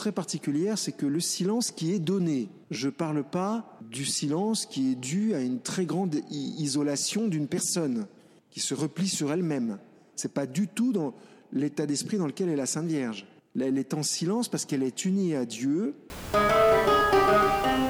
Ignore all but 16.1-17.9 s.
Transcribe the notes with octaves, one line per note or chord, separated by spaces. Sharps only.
G#3
A3
G3
G#4
G4
G#3
G4
C4